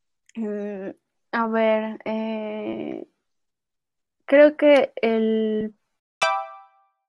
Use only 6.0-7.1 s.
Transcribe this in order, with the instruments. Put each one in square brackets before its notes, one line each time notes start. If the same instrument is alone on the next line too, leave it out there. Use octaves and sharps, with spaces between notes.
[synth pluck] E5 G5 B5 D6 E6